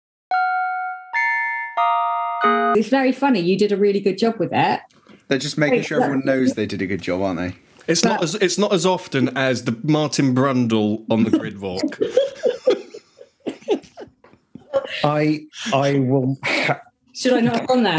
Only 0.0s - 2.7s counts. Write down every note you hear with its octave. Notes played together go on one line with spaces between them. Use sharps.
F#5 F6
A#5 A6 C7 C#7
F5 A#5 D6 D#6
A#3 G#4 F5 D#6 F#6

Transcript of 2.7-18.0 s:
It's very funny. You did a really good job with it. They're just making Wait, sure everyone knows they did a good job, aren't they? It's not as it's not as often as the Martin Brundle on the grid walk. I I will. Should I not have on there?